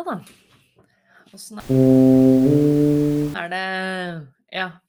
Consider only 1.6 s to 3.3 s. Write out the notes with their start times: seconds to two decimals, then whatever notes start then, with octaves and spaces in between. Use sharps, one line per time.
1.70 C3
2.47 D3